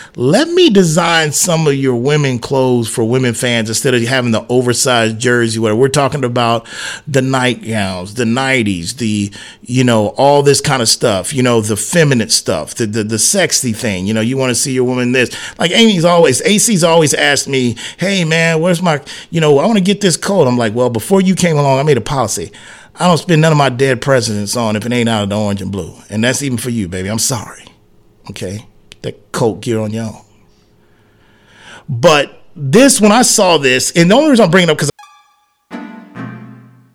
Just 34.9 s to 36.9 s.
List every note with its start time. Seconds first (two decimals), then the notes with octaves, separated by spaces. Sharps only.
34.99 G#5 D6
35.71 F#3 G#3 A#3 B3 D4 E4
36.15 B2 F3 G#3 A3 C4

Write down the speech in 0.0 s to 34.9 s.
let me design some of your women clothes for women fans instead of having the oversized jersey. Where we're talking about the nightgowns, the nighties, the you know all this kind of stuff. You know the feminine stuff, the the, the sexy thing. You know you want to see your woman this. Like Amy's always, AC's always asked me, hey man, where's my, you know, I want to get this coat. I'm like, well, before you came along, I made a policy. I don't spend none of my dead presidents on if it ain't out of the orange and blue. And that's even for you, baby. I'm sorry. Okay? That coat gear on y'all. But this, when I saw this, and the only reason I'm bringing it up because